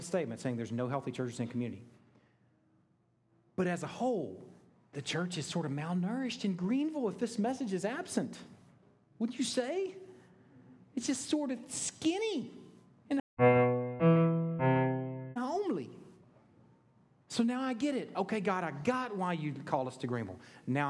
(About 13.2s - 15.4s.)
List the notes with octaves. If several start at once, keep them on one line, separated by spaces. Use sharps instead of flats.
B2
E3
C3